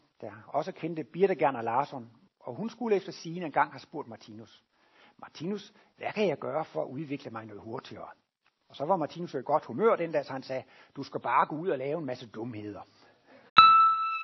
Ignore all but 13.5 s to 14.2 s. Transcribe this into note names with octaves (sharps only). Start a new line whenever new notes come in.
E6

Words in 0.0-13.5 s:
der også kendte Birte Gerner Larsson, og hun skulle efter sigende en gang have spurgt Martinus. Martinus, hvad kan jeg gøre for at udvikle mig noget hurtigere? Og så var Martinus i godt humør den dag, så han sagde, du skal bare gå ud og lave en masse dumheder.